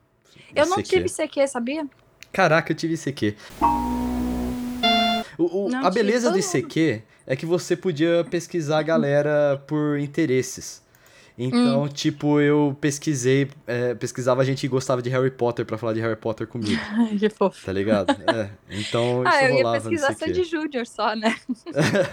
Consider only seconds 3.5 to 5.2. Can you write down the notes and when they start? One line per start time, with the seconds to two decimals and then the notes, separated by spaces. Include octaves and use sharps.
3.61 B1 B3 D4 A#5 C#6
4.83 A3 F5